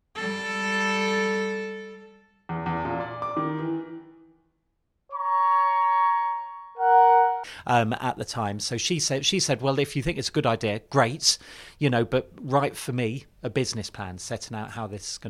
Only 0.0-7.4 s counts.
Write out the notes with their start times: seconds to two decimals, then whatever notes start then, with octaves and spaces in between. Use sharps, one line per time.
0.16 G3 A4
2.49 E2
2.66 E2
2.85 A#2
3.00 D5
3.22 D6
3.37 D#3
3.59 E3
5.13 C#5 A#5 C#6
6.78 A#4 F#5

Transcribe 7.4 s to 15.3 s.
um, at the time, so she said she said, well, if you think it's a good idea, great, you know, but write for me a business plan setting out how this is going